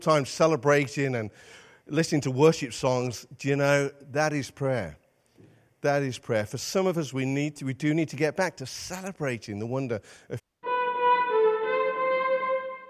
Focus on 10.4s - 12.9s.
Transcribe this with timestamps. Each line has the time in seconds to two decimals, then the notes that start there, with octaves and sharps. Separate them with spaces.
10.64 B4
10.97 B4
11.31 A4
11.65 C5
11.97 C5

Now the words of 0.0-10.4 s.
time celebrating and listening to worship songs, do you know that is prayer? That is prayer. For some of us, we, need to, we do need to get back to celebrating the wonder of